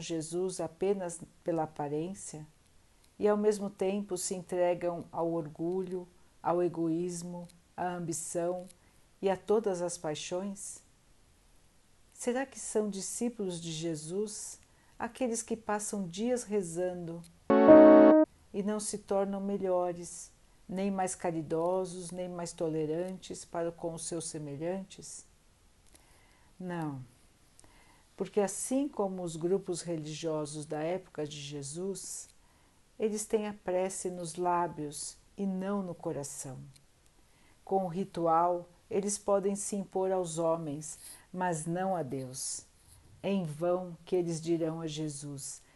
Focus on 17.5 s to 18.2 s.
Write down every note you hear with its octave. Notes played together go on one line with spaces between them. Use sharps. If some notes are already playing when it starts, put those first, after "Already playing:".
Already playing: A3 C#4 F#4
D#4